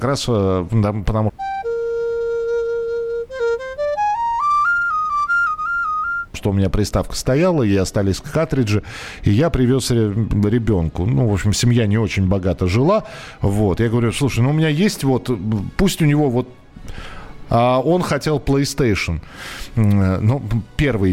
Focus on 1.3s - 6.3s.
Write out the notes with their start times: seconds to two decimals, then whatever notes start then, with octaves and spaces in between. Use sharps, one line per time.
1.39 G5
1.64 A#4
3.29 C5
3.39 A#4
3.58 C5
3.77 D5
3.96 G#5
4.15 A#5
4.40 D6
4.65 F6
4.90 D#6
5.10 D6
5.28 F6
5.47 D#6
5.57 D#6
5.66 F6
5.84 D#6
6.04 F6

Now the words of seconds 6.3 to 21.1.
что у меня приставка стояла, и остались картриджи, и я привез ребенку. Ну, в общем, семья не очень богато жила, вот. Я говорю, слушай, ну у меня есть вот, пусть у него вот а он хотел PlayStation. Ну, первый